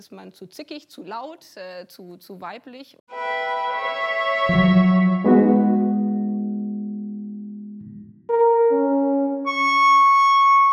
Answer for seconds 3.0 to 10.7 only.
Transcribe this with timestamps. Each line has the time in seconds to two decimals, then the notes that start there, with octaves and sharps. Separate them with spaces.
3.11 B4 E5 G5
3.73 C#5 E5
4.49 F3 F#3
5.24 G#3 B3 D#4 F#4
8.29 A#4
8.71 C#4
9.47 C#6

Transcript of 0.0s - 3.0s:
ist man zu zickig, zu laut, äh, zu, zu weiblich.